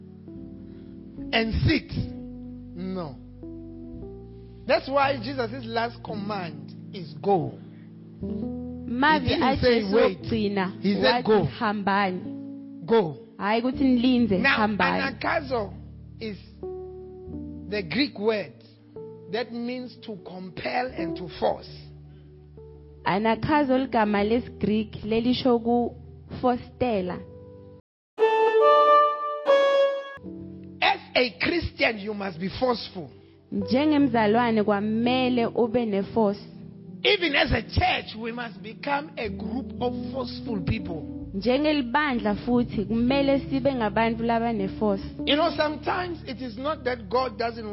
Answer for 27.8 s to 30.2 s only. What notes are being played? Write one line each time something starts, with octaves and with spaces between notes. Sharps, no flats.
A4
D5
C#5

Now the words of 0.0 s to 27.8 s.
and sit. No. That's why Jesus' last command is go. mavi He didn't say ajesu wait. okugcina He said go. wathi hambani Go. hayi ukuthi nilinze Now, hambani anakazo is the Greek word that means to compel and to force. Anakhazo ligama lesigreek lelisho kufostela